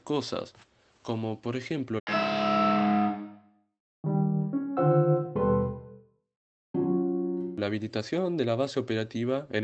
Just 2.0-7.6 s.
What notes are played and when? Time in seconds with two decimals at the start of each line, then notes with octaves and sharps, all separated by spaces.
2.09 G#2 E5
4.04 D#3 G3
4.53 C#4
4.77 D3 D#3 F4 C5 F#5 E6
5.35 D#2 B2 G3 A4 B4 C6
6.74 F#3 C#4 F4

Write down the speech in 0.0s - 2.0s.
cosas como por ejemplo